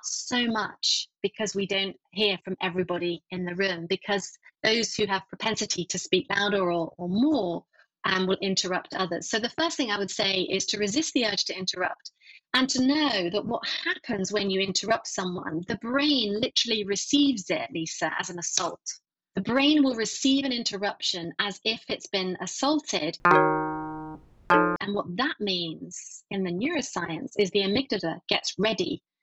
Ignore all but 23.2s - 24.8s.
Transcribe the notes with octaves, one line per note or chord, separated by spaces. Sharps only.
F3
D#3 F#4 A#4 C#5
F3 D#4 A4 C#5 A5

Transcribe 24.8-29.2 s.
And what that means in the neuroscience is the amygdala gets ready